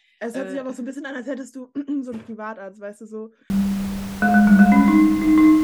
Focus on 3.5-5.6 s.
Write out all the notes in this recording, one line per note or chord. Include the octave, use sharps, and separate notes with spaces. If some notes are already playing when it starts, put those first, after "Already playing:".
Already playing: G3
G#3
G#3
G3
G#3
C#4
D#4
D#4
D#4